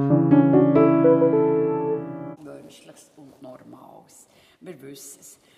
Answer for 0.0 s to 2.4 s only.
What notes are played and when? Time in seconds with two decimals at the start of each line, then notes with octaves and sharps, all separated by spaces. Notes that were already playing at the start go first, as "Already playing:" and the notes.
Already playing: C#3
0.10 E3 D4
0.31 C#4 D4
0.53 D4 F#4
0.75 E4 A4
1.04 B4
1.21 B4
1.33 A4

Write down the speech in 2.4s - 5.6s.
Menschliches und Normales. Wir wissen es,